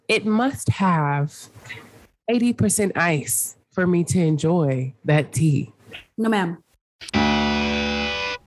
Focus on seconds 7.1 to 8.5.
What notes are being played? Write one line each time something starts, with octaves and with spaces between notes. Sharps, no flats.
D2 B4 D5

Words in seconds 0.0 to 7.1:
it must have 80% ice for me to enjoy that tea. No, ma'am.